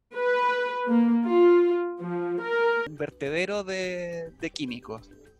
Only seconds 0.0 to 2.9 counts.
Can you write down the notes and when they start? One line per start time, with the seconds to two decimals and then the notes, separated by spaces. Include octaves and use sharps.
0.16 B4
0.89 A#3
1.26 F4
2.01 F3
2.41 A#4